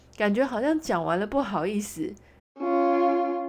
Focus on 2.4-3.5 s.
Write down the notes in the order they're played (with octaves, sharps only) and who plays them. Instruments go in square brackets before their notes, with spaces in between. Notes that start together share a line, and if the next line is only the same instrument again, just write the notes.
[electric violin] C#4 F4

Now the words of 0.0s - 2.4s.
感觉好像讲完了不好意思